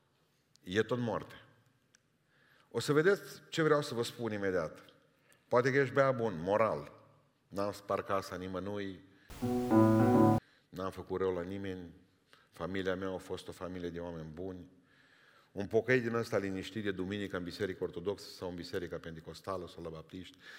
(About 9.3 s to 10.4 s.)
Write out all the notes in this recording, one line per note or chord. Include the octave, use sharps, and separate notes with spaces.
B2
A2
B2
A2 D3